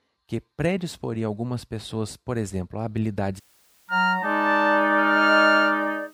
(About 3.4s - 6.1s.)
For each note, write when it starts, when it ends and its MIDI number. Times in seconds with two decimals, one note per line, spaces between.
3.90 4.19 54
3.90 4.19 82
3.90 4.14 89
4.23 6.05 56
4.23 6.05 63
4.23 6.05 74
4.23 4.81 81
4.99 5.75 89